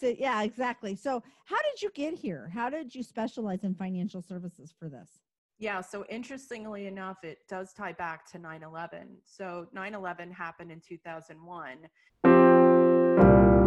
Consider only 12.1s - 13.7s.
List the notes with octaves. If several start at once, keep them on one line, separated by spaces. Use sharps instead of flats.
F3 C4 G4
C2 A#2 G3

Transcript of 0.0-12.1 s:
it. Yeah, exactly. So, how did you get here? How did you specialize in financial services for this? Yeah, so interestingly enough, it does tie back to 9 11. So 9 11 happened in 2001